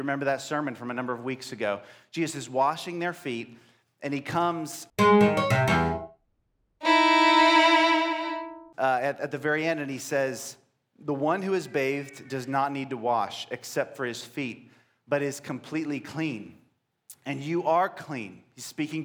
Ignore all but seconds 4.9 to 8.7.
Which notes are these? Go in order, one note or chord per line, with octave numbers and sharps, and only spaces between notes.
G#3
D#3
C#5
C3
E2
D#4 E4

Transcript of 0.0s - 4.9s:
remember that sermon from a number of weeks ago, Jesus is washing their feet, and he comes